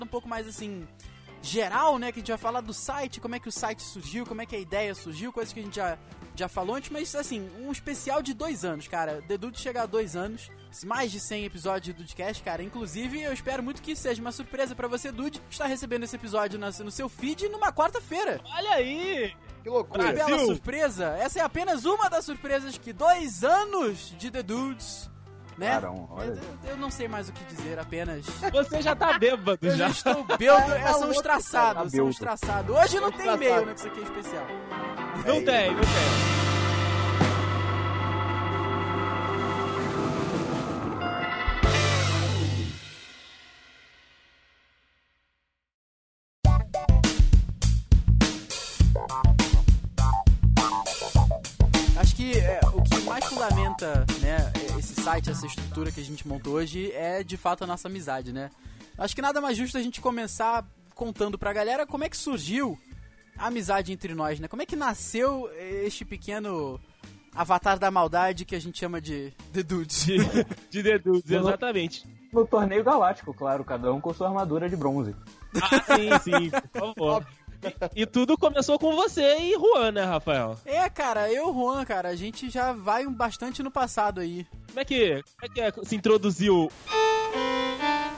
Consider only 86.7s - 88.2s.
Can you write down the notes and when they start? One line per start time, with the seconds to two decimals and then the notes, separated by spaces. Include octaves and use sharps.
86.87 A4 D#6
87.32 C4 B4
87.80 D4 D#4